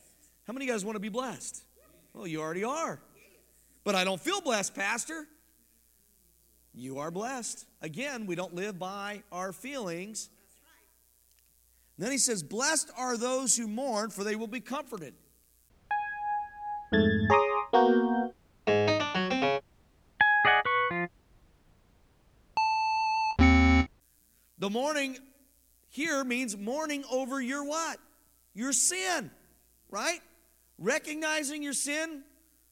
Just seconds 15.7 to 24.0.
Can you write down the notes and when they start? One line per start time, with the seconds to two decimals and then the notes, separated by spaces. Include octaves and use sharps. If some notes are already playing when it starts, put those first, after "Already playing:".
15.91 G#5
16.92 F2 G#2 A3 G#6 A6
17.30 G#4 C#5 A#5 C6 D6 D#6
17.73 A#3 B3 F#4 A#4 G6
18.67 G#2
18.88 D#4
19.00 D4
19.15 F#3
19.31 C4
19.42 C#3
20.21 G#5
20.45 G#4 D5 D#5 F#5 G#5
20.65 B4 C#6
20.90 F3 F4
22.57 A5
23.39 D#2 C4 C#7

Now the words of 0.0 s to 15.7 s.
How many of you guys want to be blessed? Well, you already are. But I don't feel blessed, Pastor. You are blessed. Again, we don't live by our feelings. Then he says, Blessed are those who mourn, for they will be comforted.